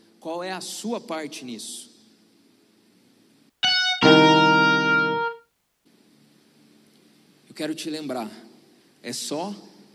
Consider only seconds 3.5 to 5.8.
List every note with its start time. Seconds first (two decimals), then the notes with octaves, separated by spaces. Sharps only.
3.64 F#5
4.03 C2 D#3 A#4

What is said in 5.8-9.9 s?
Eu quero te lembrar, é só